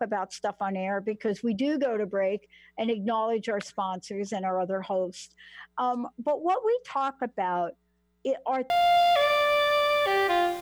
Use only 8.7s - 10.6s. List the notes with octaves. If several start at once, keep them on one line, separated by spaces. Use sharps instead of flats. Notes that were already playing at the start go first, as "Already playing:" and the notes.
Already playing: F5
D5
G4
F4